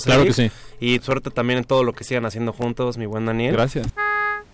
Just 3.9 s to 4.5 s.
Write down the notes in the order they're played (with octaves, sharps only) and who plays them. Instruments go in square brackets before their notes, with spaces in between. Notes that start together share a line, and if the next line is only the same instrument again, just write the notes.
[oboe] G#4